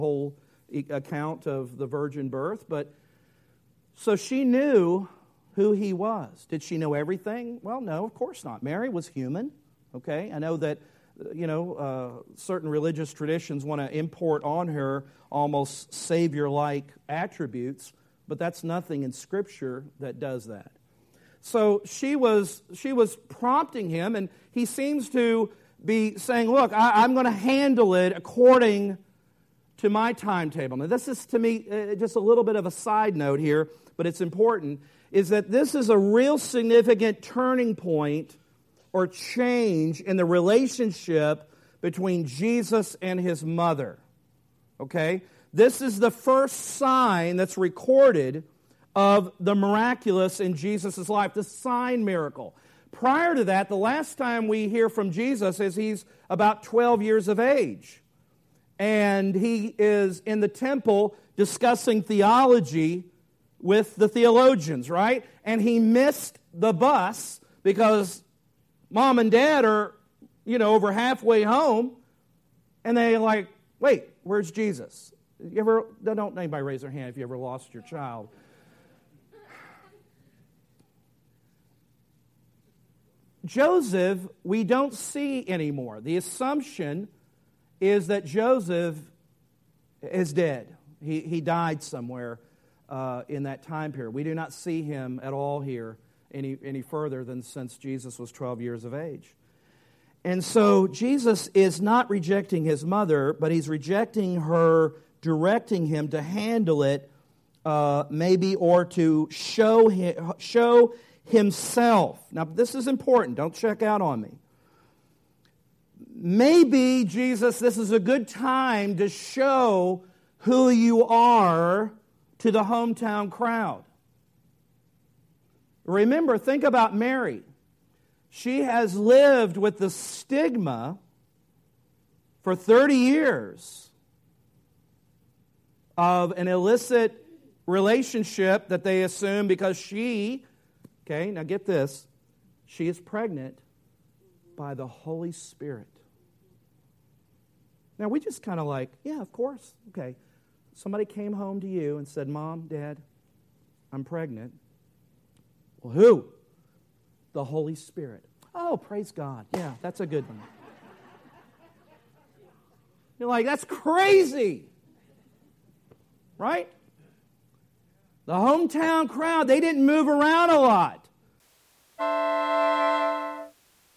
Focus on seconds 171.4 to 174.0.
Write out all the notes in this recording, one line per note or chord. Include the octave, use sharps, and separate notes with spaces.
D4 C5 E5